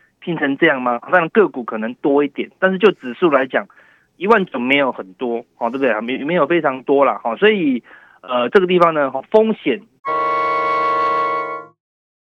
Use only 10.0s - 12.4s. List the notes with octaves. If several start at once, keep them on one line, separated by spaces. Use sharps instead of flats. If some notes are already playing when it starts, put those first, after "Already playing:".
A2 D#3 F4 B5 C#6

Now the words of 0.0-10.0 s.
拼成这样吗？当然个股可能多一点，但是就指数来讲，一万九没有很多，哦，对不对？没没有非常多了，哈。所以，呃，这个地方呢，风险。